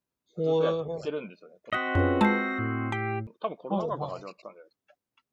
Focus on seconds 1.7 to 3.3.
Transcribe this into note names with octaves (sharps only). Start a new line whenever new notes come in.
C4 F#4 D#5 D#6 F#6 B6
F#2 C#4 F4 G#4 B4
G#3 A5 E6 G6 A#6 C7
A2
G4 G5